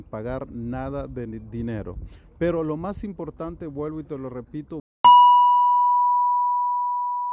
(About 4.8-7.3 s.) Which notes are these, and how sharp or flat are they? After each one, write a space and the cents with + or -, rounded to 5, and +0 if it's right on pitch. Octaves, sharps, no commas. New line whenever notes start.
B5 -15